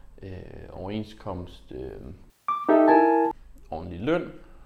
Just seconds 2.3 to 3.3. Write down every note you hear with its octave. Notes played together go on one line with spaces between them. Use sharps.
D6
D#4 G4 A4 E5
E4 A#4 G#5 A5